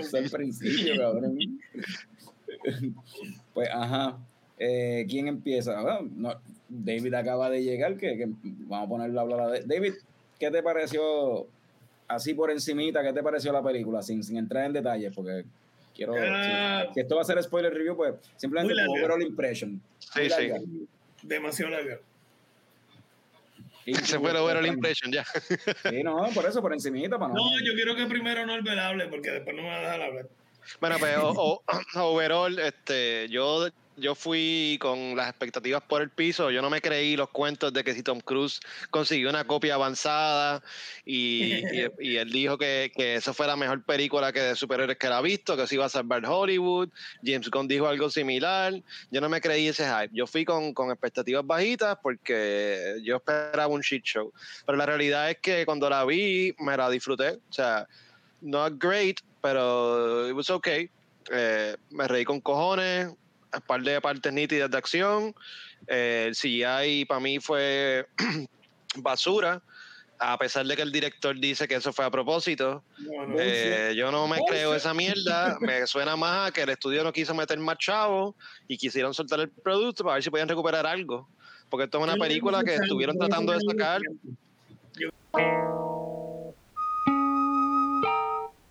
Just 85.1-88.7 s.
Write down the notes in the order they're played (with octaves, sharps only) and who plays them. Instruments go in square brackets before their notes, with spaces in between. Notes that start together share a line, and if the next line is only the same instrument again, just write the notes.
[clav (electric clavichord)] E3 A#3 D#4
[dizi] D#6
[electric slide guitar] C#4
A4 G5 A#5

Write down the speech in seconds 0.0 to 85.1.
Es el principio, cabrón. Pues, ajá. Eh, ¿Quién empieza? Bueno, no, David acaba de llegar, que, que vamos a ponerle a hablar a David. ¿Qué te pareció, así por encimita, qué te pareció la película? Sin, sin entrar en detalles, porque quiero... Ah. si, si esto va a ser spoiler review, pues simplemente tu overall impression. Sí, Muy sí. Demasiado larga. Y- Se fue el overall impression ya. Sí, no, por eso, por encimita, para no... No, yo quiero que primero Norbert hable porque después no me va a dejar hablar. Bueno, pues o- o- overall, este, yo, yo fui con las expectativas por el piso. Yo no me creí los cuentos de que si Tom Cruise consiguió una copia avanzada y, y- y él dijo que, que eso fue la mejor película que de superhéroes que él ha visto, que se iba a salvar Hollywood. James Gunn dijo algo similar. Yo no me creí ese hype. Yo fui con, con expectativas bajitas porque yo esperaba un shit show. Pero la realidad es que cuando la vi, me la disfruté. O sea, not great, pero it was okay. Eh, me reí con cojones, un par de partes nítidas de acción. Eh, el CGI para mí fue basura, a pesar de que el director dice que eso fue a propósito. No, no. Eh, yo no me creo esa mierda. Me suena más a que el estudio no quiso meter más chavos y quisieron soltar el producto para ver si podían recuperar algo. Porque esto es una película que estuvieron tratando de sacar. Yo